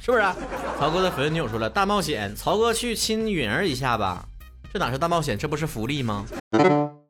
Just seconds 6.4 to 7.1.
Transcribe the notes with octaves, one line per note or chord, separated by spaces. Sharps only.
A2
D3
F#3
D3